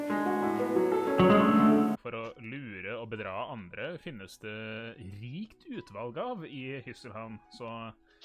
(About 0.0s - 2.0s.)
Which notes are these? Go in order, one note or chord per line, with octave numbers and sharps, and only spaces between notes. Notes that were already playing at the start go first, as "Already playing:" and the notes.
Already playing: D4
G#3
F#4
A2
B3
F#3
A4
C#4
F#3 C#4
G#3
A3 D4
D3
D3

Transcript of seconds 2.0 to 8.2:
for å lure og bedra andre finnes det rikt utvalg av i Hysselhavn, så